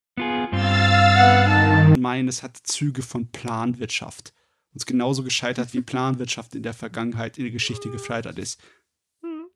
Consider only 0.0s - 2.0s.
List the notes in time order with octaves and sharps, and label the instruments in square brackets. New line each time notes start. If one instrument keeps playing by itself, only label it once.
[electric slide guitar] B3 F4 G#4
[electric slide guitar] G2 C4 F4 [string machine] F5 E6 A6
[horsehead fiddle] B3 F#5
[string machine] D#3 [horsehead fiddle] D#4 A5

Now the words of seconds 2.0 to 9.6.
meinen, es hat Züge von Planwirtschaft. Und es genauso gescheitert, wie Planwirtschaft in der Vergangenheit in der Geschichte gescheitert ist.